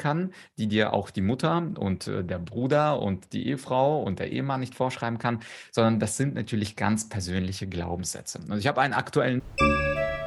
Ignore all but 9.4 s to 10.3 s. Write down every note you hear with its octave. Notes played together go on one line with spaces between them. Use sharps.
D2 C#5 D6 E7
E5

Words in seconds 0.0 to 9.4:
kann, die dir auch die Mutter und äh, der Bruder und die Ehefrau und der Ehemann nicht vorschreiben kann, sondern das sind natürlich ganz persönliche Glaubenssätze. Also ich habe einen aktuellen